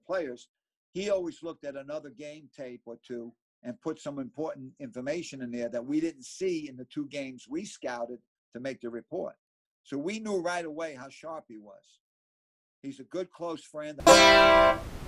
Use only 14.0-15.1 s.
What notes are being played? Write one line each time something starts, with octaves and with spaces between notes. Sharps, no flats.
G3 C4 E4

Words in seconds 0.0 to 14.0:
players. He always looked at another game tape or two and put some important information in there that we didn't see in the two games we scouted to make the report. So we knew right away how sharp he was. He's a good close friend.